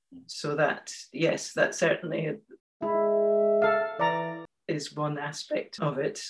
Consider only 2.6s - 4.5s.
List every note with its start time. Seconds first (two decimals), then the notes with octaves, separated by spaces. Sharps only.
2.82 G#3 E4 E5
3.62 A4 F5
3.99 E3 D5 A#5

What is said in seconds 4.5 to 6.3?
is one aspect of it.